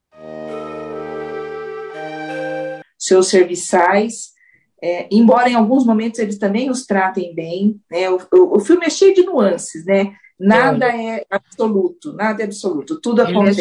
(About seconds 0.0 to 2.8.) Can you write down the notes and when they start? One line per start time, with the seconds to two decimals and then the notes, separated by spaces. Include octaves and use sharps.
0.16 D#2 D#5
0.49 A4
0.93 G4
1.93 D#3 D#5 G5
2.28 C5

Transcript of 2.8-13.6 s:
seus serviçais, é, embora em alguns momentos eles também os tratem bem. Né, o, o, o filme é cheio de nuances, né? Nada é absoluto, nada é absoluto, tudo Ele acontece.